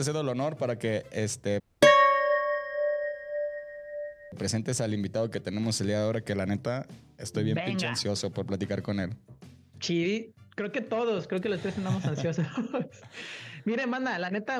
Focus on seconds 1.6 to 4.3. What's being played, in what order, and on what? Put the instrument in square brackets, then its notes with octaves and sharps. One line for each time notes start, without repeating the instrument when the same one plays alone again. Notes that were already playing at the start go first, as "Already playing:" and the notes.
[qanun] C#5 [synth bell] D5 A#6